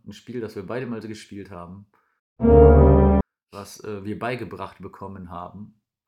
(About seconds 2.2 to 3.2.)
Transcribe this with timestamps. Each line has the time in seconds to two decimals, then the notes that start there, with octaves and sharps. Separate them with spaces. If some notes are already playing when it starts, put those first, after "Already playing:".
2.42 D2 C#3 A#3
2.75 G3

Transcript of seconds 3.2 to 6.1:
was äh, wir beigebracht bekommen haben,